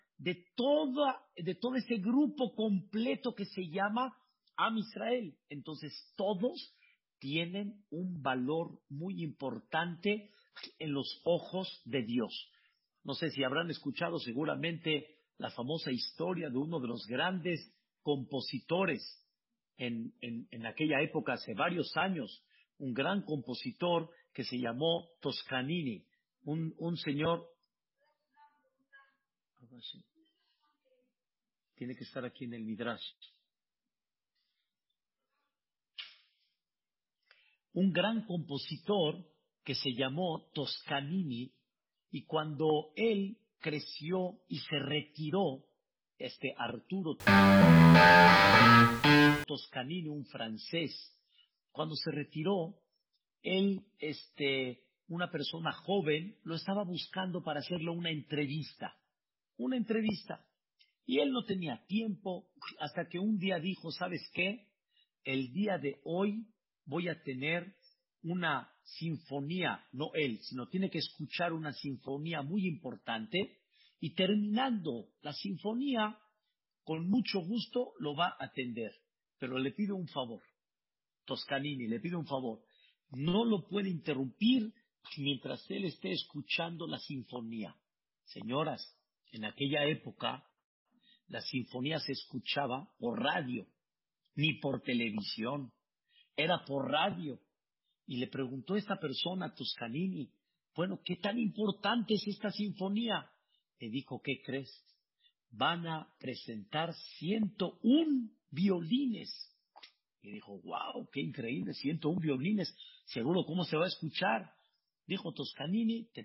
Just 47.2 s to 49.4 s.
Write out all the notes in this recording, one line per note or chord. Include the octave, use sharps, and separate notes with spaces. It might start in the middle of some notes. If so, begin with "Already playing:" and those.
G2
E2
F2
G2
A2
A#2
D3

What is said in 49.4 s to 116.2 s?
Toscanini, un francés, cuando se retiró, él, este, una persona joven, lo estaba buscando para hacerle una entrevista, una entrevista. Y él no tenía tiempo hasta que un día dijo, ¿sabes qué? El día de hoy voy a tener una sinfonía, no él, sino tiene que escuchar una sinfonía muy importante y terminando la sinfonía, con mucho gusto lo va a atender. Pero le pido un favor, Toscanini, le pido un favor, no lo puede interrumpir mientras él esté escuchando la sinfonía. Señoras, en aquella época la sinfonía se escuchaba por radio, ni por televisión, era por radio y le preguntó esta persona, Toscanini, bueno, ¿qué tan importante es esta sinfonía? Le dijo, ¿qué crees? Van a presentar 101 violines. Y dijo, wow, qué increíble, 101 violines. Seguro, ¿cómo se va a escuchar? Dijo Toscanini, te